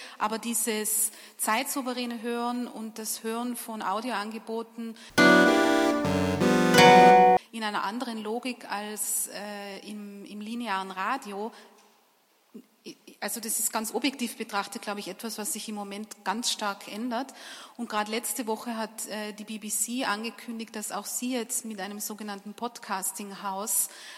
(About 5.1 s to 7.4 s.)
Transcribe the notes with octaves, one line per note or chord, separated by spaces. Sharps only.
F#3 B3 D4 E4
A#3 E4 G4
F#2 D3
F3 G3 B3
F#3 B4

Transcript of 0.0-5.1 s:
Aber dieses zeitsouveräne Hören und das Hören von Audioangeboten